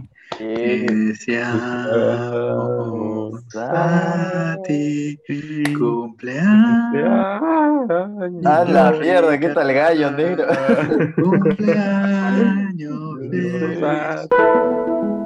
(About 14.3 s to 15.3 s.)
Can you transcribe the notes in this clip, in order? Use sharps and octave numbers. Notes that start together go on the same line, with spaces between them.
B4
E4 A4
B3
B3
E4
G#3